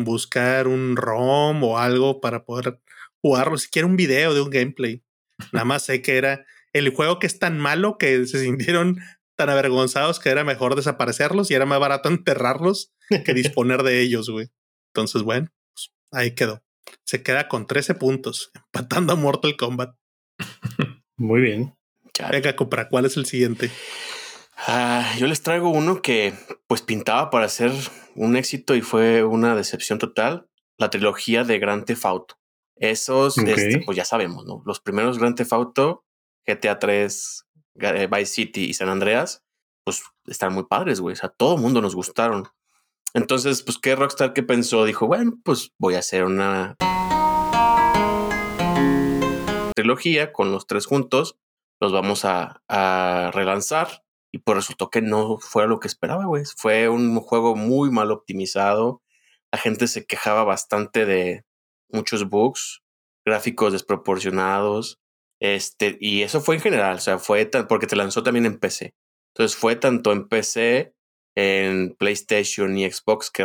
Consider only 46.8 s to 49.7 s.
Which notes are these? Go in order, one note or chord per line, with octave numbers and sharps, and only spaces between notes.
F#3
D#4
A#3
E4
G#3
G#4
F3
C#3
C5
G#3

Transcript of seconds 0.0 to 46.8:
buscar un ROM o algo para poder jugarlo, siquiera un video de un gameplay. Nada más sé que era el juego que es tan malo que se sintieron tan avergonzados que era mejor desaparecerlos y era más barato enterrarlos que disponer de ellos, güey. Entonces, bueno, pues, ahí quedó. Se queda con 13 puntos, empatando a Mortal Kombat. Muy bien. Venga, compra, ¿cuál es el siguiente? Ah, yo les traigo uno que pues pintaba para ser un éxito y fue una decepción total. La trilogía de Grand Theft Auto. Esos, este, pues ya sabemos, ¿no? Los primeros Grand Theft Auto, GTA 3, eh, Vice City y San Andreas, pues están muy padres, güey. O sea, todo el mundo nos gustaron. Entonces, pues, ¿qué Rockstar que pensó? Dijo, bueno, pues voy a hacer una